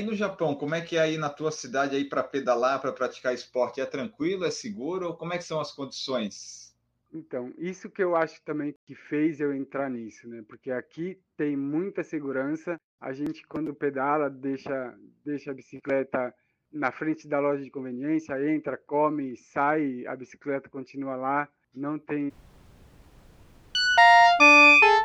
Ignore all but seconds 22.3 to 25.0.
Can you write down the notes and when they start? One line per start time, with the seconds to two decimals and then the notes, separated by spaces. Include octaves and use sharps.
23.75 F#6
23.98 F5 A#5
24.40 D4 D6 D#7
24.82 G#4 A4